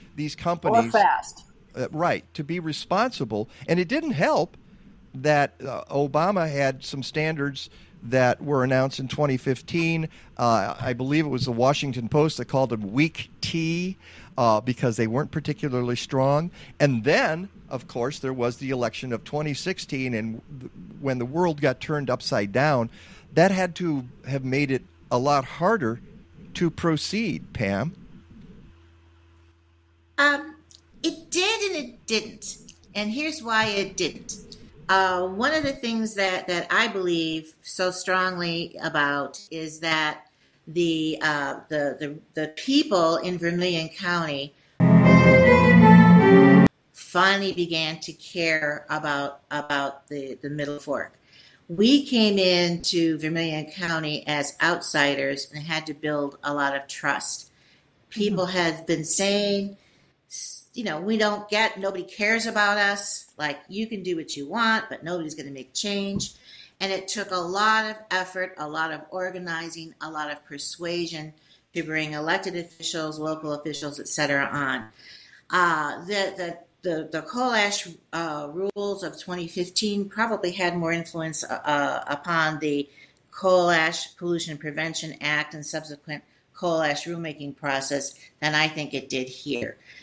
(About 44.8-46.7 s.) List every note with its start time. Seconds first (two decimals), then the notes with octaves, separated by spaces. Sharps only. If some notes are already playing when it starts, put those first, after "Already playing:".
Already playing: F2 C3 E3 G#3
45.04 C5
45.43 A#2 F3 A3 B4
45.81 A4
46.20 C#3 F#3 A3 C4 G4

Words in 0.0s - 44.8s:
these companies or fast uh, right to be responsible. And it didn't help that uh, Obama had some standards that were announced in 2015. Uh, I believe it was the Washington Post that called them weak tea uh, because they weren't particularly strong. And then, of course, there was the election of 2016, and th- when the world got turned upside down, that had to have made it a lot harder to proceed. Pam. Um, it did and it didn't. And here's why it didn't. Uh, one of the things that, that I believe so strongly about is that the, uh, the, the, the people in Vermilion County